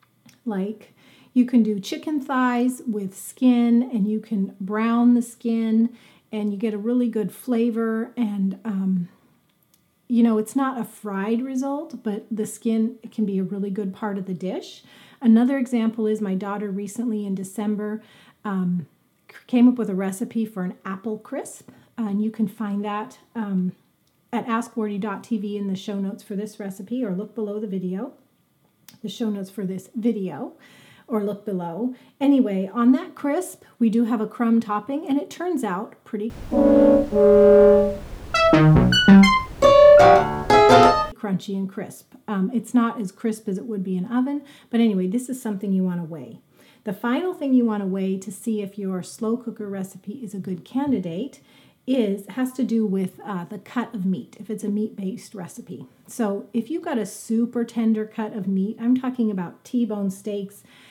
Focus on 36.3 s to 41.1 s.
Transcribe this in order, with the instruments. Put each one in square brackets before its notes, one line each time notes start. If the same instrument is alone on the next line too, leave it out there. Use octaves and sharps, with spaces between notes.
[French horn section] A3 B3 C#4 D4 B4 C#5
G#3 D5
[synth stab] E5
D#3
B1
F#6
G3
C6
[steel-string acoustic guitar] C#5 D5
F3 G3 F#4
D2
G#4 E5
B3 C4 F4 G#4 A4 B4
D#5 A5